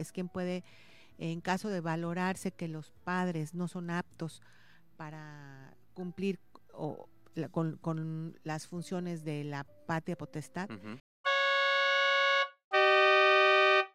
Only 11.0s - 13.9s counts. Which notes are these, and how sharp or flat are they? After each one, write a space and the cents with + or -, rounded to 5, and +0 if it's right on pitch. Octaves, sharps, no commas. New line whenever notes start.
C#5 +0 F#5 -25
G4 -30 D#5 -30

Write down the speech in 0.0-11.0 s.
Es quien puede, en caso de valorarse que los padres no son aptos para cumplir o con, las funciones de la patria potestad,